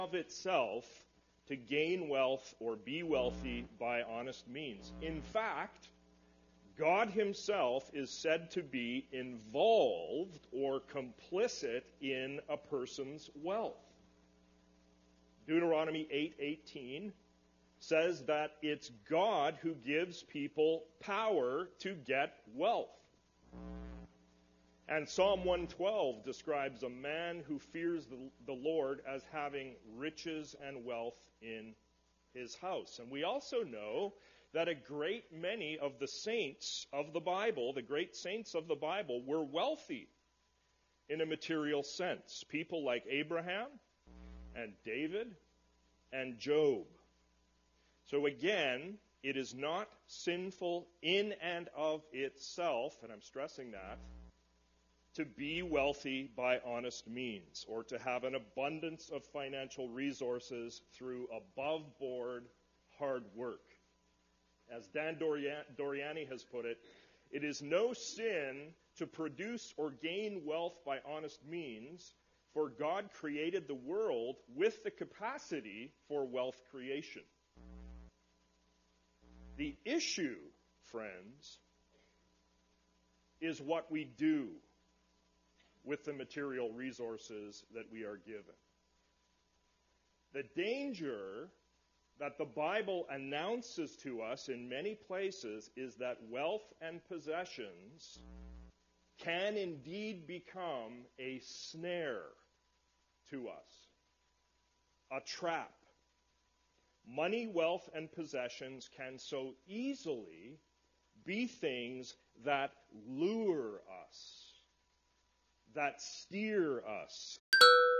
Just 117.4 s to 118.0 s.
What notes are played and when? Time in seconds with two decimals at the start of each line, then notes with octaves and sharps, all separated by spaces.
117.53 G6
117.61 B4 E6 F#6